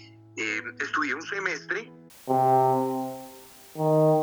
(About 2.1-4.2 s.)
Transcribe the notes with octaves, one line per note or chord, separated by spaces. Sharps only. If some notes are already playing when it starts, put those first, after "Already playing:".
C3
D#3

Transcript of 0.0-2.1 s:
Eh, estudié un semestre